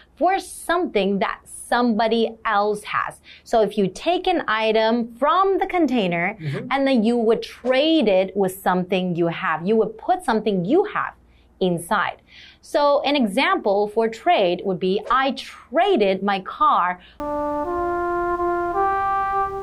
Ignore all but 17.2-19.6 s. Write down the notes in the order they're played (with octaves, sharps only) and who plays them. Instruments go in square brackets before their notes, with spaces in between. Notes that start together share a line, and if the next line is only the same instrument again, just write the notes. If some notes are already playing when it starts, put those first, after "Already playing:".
Already playing: [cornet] D4
F4
F4
G4